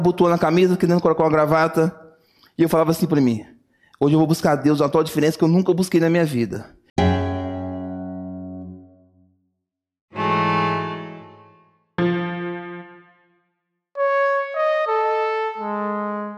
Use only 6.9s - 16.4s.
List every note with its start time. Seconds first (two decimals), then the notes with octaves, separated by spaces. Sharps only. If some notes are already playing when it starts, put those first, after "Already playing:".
6.98 F#2 G#4 E5 G5
10.13 G#2 E3 F#3 G#3 A3
11.98 F3
13.98 C#5
14.55 D#5
14.88 A4
15.58 G#3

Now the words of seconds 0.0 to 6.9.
abotoando a camisa, querendo colocar uma gravata. E eu falava assim para mim: hoje eu vou buscar Deus, uma tal diferença que eu nunca busquei na minha vida.